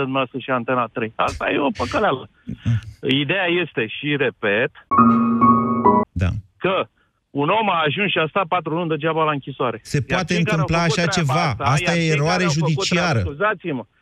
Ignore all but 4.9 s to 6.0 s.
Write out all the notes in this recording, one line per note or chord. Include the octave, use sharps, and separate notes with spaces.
C#6
A#2 D#6
A#2 C#6
G#3 B5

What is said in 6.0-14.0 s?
da. că un om a ajuns și a stat patru luni degeaba la închisoare. Se Iar poate întâmpla așa ceva. Asta, asta e eroare judiciară. Scuzați-mă.